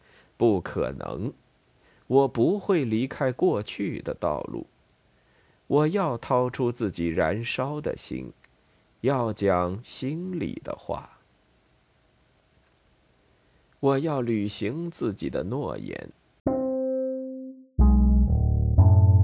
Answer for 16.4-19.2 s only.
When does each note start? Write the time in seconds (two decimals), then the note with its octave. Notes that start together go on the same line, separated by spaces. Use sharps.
16.46 C4
17.79 B1 G#3
18.27 D1
18.78 F#2 A2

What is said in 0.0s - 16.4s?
不可能！我不会离开过去的道路。我要掏出自己燃烧的心，要讲心里的话。我要履行自己的诺言，